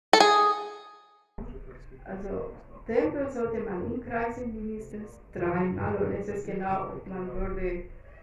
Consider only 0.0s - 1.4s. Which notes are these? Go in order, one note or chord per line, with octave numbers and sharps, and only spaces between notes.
A4
G#4